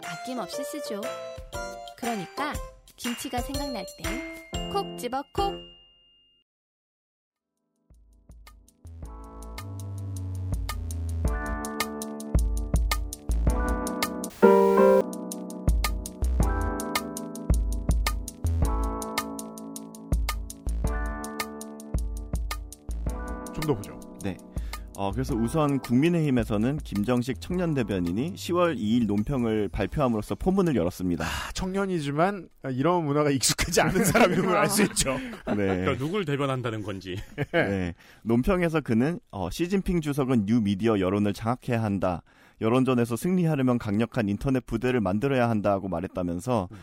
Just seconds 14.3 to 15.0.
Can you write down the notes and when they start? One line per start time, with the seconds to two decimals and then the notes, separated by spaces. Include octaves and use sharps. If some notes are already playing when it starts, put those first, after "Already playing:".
14.42 G3 A#4
14.77 G3 C5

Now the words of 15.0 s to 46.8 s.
좀더 보죠. 네. 어, 그래서 우선 국민의힘에서는 김정식 청년 대변인이 10월 2일 논평을 발표함으로써 포문을 열었습니다. 아, 청년이지만 이런 문화가 익숙하지 않은 사람임을 알수 있죠. 네. 그러니까 누굴 대변한다는 건지. 네. 논평에서 그는 어, 시진핑 주석은 뉴 미디어 여론을 장악해야 한다. 여론전에서 승리하려면 강력한 인터넷 부대를 만들어야 한다고 말했다면서